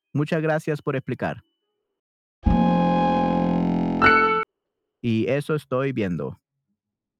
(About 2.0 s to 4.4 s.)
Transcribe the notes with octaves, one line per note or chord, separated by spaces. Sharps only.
F1 F3 A#3 C5 G#5
A4 E6 F#6 C#7